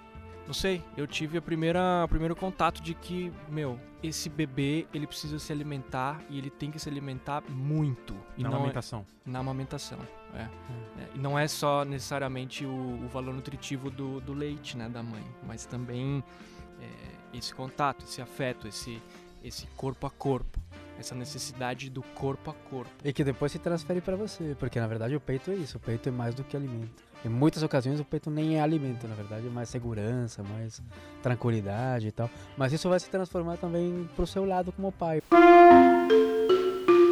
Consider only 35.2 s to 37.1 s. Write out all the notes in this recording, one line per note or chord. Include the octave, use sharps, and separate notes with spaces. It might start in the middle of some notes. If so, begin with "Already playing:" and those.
E4 F4
C4
A4
F#4
F4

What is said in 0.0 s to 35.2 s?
não sei, eu tive a primeira, o primeiro contato de que, meu, esse bebê, ele precisa se alimentar e ele tem que se alimentar muito. E Na não é- amamentação. na amamentação, é. É, E não é só necessariamente o, o valor nutritivo do, do leite, né, da mãe, mas também é, esse contato, esse afeto, esse, esse corpo a corpo, essa necessidade do corpo a corpo. E que depois se transfere pra você, porque na verdade o peito é isso, o peito é mais do que alimento. Em muitas ocasiões o peito nem é alimento, na verdade é mais segurança, mais tranquilidade e tal. Mas isso vai se transformar também pro seu lado como pai.